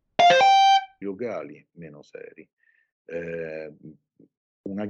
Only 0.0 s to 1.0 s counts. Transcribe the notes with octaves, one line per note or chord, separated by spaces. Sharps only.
F5
C5
G5